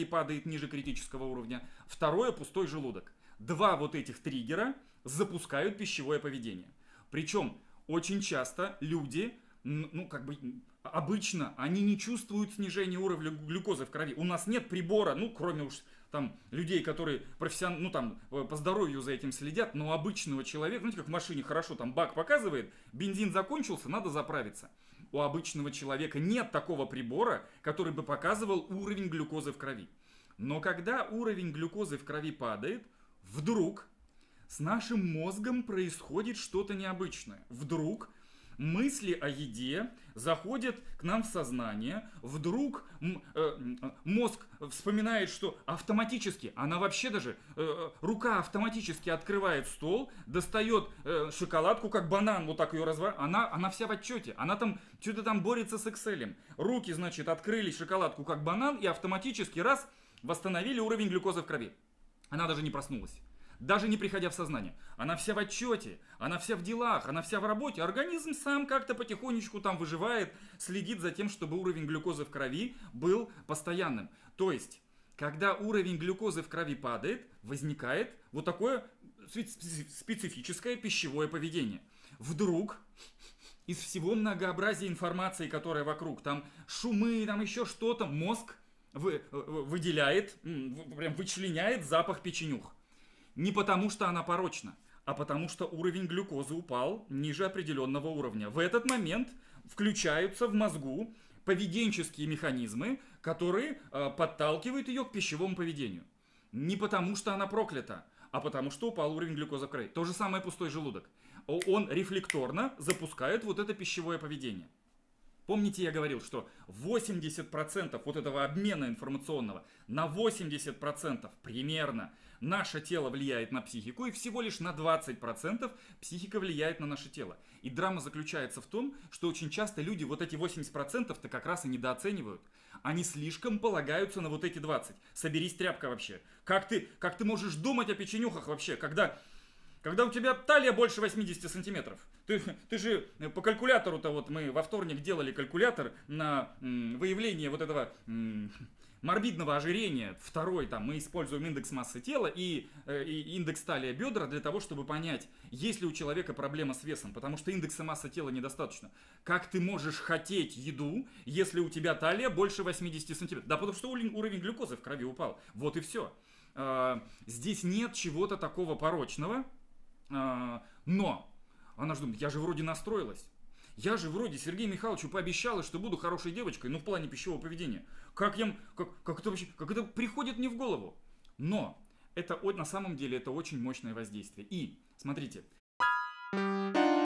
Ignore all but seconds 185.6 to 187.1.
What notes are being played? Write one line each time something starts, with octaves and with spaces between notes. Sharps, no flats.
B5 D#6 F6 G#6
G3 G4
D4 D#4 F4 F#5